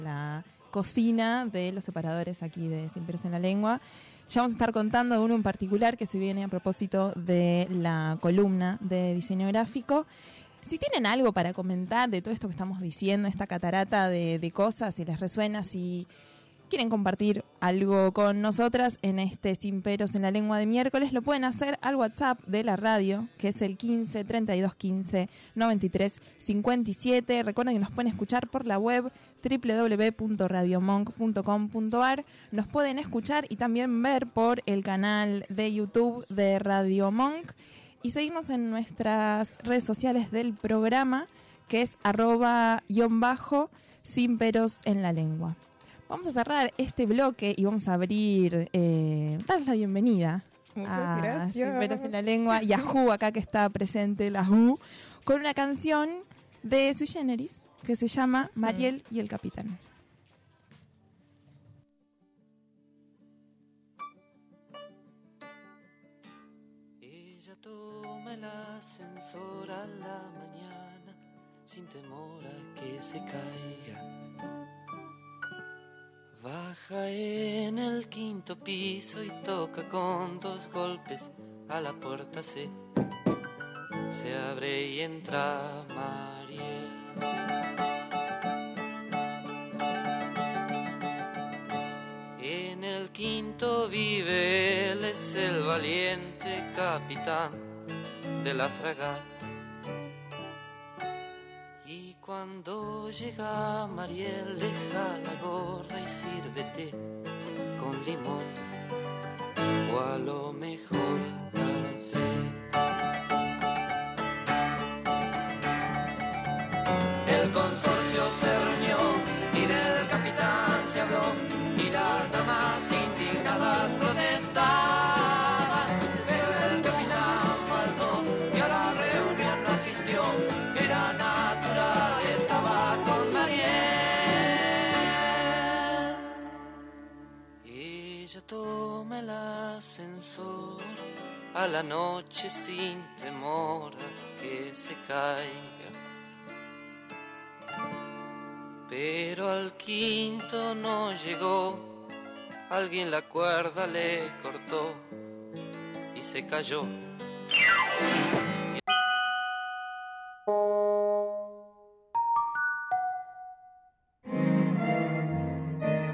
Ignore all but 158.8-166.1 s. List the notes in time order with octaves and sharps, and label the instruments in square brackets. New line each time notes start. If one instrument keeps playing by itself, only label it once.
[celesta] F#5 D#6 F#6 D#7 F#7 G7
[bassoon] G#3
[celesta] A#5
D6
F#6
F#5
[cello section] D#3 F#3 G#3 B3 C4
D#3 E3 A3 F5
F2 D#3
D#3 A3 D4 D#5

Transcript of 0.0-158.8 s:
la cocina de los separadores aquí de Sin Pelos en la Lengua. Ya vamos a estar contando uno en particular que se viene a propósito de la columna de diseño gráfico. Si tienen algo para comentar de todo esto que estamos diciendo, esta catarata de, de cosas, si les resuena, si quieren compartir algo con nosotras en este Sin Peros en la Lengua de miércoles, lo pueden hacer al WhatsApp de la radio, que es el 15 32 15 93 57. Recuerden que nos pueden escuchar por la web www.radiomonk.com.ar. Nos pueden escuchar y también ver por el canal de YouTube de Radio Monk y seguirnos en nuestras redes sociales del programa, que es arroba guion bajo sin peros en la lengua. Vamos a cerrar este bloque y vamos a abrir, eh, darles la bienvenida. Muchas a gracias. En la lengua y a Ju, acá que está presente, la Ju, con una canción de Sui Generis que se llama Mariel y el Capitán. Ella toma el ascensor a la mañana sin temor a que se caiga. Baja en el quinto piso y toca con dos golpes a la puerta se se abre y entra Mariel. En el quinto vive él, es el valiente capitán de la fragata. Cuando llega Mariel, deja la gorra y sírvete con limón. O a lo mejor toma el ascensor a la noche sin temor a que se caiga. Pero al quinto no llegó, alguien la cuerda le cortó y se cayó. Y